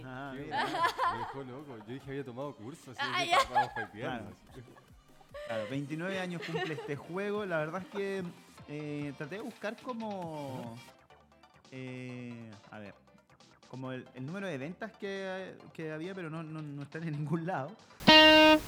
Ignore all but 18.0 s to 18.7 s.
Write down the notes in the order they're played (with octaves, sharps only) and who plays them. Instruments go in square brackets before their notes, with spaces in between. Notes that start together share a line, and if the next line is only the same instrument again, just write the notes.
[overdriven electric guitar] D#4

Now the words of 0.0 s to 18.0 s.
Ah, Me dejó loco. Yo dije que había tomado cursos. Así Ah, que ya. para ofetearnos. Claro, 29 años cumple este juego. La verdad es que eh, traté de buscar como. eh, a ver. Como el, el número de ventas que, que había, pero no, no, no están en ningún lado.